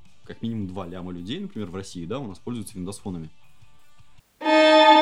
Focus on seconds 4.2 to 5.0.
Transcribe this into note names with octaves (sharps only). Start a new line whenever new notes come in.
D#4 A5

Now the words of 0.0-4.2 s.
как минимум два ляма людей, например, в России, да, у нас пользуются виндосфонами.